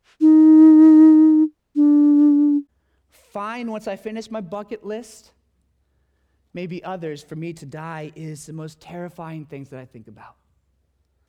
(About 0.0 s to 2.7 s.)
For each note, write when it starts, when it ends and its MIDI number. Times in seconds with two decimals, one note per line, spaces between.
0.21 1.43 63
1.76 2.57 62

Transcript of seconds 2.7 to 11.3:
Fine once I finish my bucket list. Maybe others, for me to die is the most terrifying things that I think about.